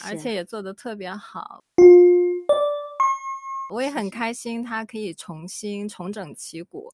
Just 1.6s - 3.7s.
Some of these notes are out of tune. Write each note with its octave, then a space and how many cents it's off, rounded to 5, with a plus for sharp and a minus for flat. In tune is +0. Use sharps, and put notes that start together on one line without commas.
F4 +25
D5 -10
C#6 -45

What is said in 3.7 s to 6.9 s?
我也很开心，他可以重新重整旗鼓。